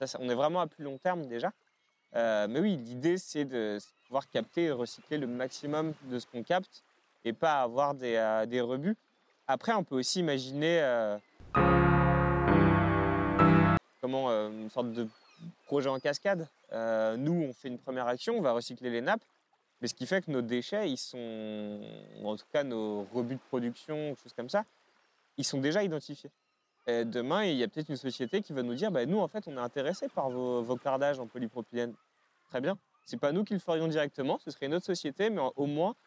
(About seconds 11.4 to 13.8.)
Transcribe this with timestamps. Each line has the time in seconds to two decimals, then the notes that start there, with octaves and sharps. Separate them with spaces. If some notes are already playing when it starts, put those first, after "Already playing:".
11.55 C#2 C#3 F3 D#6
12.47 G2 E3
13.39 G2 E3 E6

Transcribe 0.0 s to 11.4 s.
On est vraiment à plus long terme déjà. Euh, mais oui, l'idée, c'est de pouvoir capter et recycler le maximum de ce qu'on capte et pas avoir des, des rebuts. Après, on peut aussi imaginer